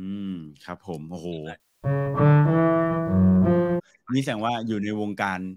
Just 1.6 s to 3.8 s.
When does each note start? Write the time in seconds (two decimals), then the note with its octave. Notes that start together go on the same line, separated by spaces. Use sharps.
1.85 C#3
2.16 D3
2.49 E3
3.07 F#2
3.44 F3